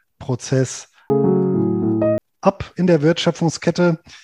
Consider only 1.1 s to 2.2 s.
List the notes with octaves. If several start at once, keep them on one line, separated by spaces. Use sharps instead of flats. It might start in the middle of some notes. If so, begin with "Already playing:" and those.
Already playing: C#3 A3 G#4
F#3
A2
A2
D#5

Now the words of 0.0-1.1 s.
Prozess